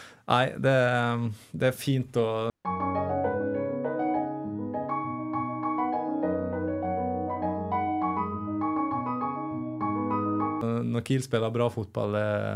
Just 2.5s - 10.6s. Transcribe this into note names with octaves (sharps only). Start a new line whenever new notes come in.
F#2 G#5 C#6
C#4 G#5 C#6
C#3 D#5 G#5
C#4 C#5 F#5
G#2 B4
C#4
C#3 C#5
B3
D#3 B4 D#5
D#4 C#5 F#5
C#3 D#5 G#5
D#4
G#2
B3
C#3 D#5 G#5
D#4 G#5 C#6
B2
D#4
B2 G#5 C#6
D#4
D#3 G#5 C#6
B3 F#5 B5
D#3 D#5 G#5
C#4
F#2 B4 D#5
B3
D#3 B4
D#4 C#5
F#2 C#5 F#5
B3
D#3
D#4 B5
F#2 D#5 G#5
G#3
D#3 F#5 B5
D#4
F#2 G#5 C#6
G#3 B5 D#6
G#2
D#4
D#3 G#5 C#6
C#4 G#5 C#6
B2 G#5 C#6
B3 B5 D#6
C#3 G#5 C#6
D#4
B2
D#4
G#2 G#5 C#6
B3
G#2 B5 D#6
D#4
D#3 G#5 C#6